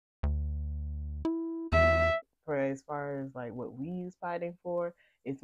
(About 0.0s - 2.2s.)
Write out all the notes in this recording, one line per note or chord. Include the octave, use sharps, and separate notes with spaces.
D2
E4
E2 E5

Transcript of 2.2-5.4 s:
for as far as like what we use fighting for, it's